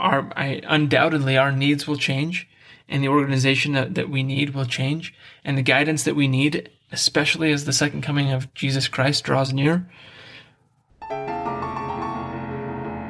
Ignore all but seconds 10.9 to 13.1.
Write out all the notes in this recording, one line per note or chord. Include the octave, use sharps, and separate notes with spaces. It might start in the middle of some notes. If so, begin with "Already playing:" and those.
A5
C#3 E5 G5
E2 F5 A5
F1 A#5 D6
F1 A5 C#6
C#3 A5 C#6
G5 A#5
E2 A5 C#6
F1
F1
C#3
E2
F1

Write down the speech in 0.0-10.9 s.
Our I, undoubtedly our needs will change, and the organization that, that we need will change, and the guidance that we need, especially as the second coming of Jesus Christ draws near,